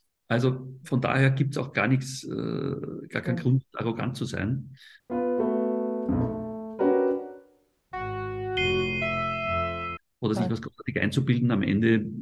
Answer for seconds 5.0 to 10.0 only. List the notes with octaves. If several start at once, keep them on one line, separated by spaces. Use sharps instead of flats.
B3 F4 B4
A3 B3 F#4
B1 F2
A3
C#4 D4 F#4 G4 A#4 B4
G#1 F#4
F1 C7 D#7 G7
E5
F2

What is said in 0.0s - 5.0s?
Also von daher gibt's auch gar nichts, äh, gar keinen Grund, arrogant zu sein